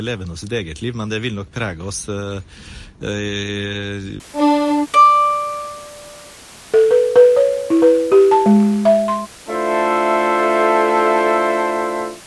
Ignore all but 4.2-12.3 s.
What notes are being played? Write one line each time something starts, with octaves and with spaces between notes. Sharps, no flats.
D4
D5
A4
B4
B4
C#5
E4
B4
G4
A5
G#3
E5
C6
A3 D4 E4 F4 A4 C5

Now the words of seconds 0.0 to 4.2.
lever nå sitt eget liv, men det vil nok prege oss uh, i